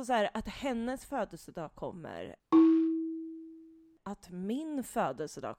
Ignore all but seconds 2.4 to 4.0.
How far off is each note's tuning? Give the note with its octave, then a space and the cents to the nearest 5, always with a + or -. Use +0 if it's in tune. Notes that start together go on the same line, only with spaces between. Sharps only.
E4 -30